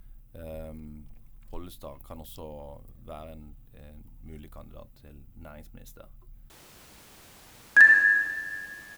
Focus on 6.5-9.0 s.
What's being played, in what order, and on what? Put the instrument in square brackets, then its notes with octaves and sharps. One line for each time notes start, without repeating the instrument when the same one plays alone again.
[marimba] G#6 A6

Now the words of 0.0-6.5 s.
Um, Pollestad kan også være en, en mulig kandidat til næringsminister.